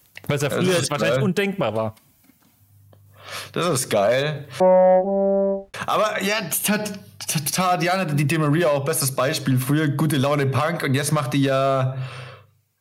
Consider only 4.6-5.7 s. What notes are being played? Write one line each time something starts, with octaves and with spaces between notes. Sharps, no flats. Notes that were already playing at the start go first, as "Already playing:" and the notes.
Already playing: F#3
G3